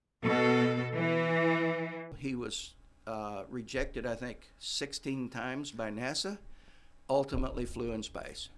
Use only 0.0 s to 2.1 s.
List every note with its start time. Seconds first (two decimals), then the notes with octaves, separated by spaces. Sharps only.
0.23 B2 A4
0.94 E3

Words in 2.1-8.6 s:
He was uh, rejected, I think, 16 times by NASA. Ultimately, flew in space.